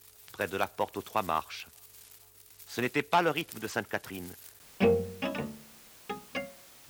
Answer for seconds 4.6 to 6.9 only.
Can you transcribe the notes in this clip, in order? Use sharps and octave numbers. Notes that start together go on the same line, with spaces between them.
F#2 A#2 F3 G3 A3 A#3
C#4 D#4 E4
D2 D4
G#4
C#5 F5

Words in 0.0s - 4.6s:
près de la porte aux trois marches. Ce n'était pas le rythme de Sainte-Catherine,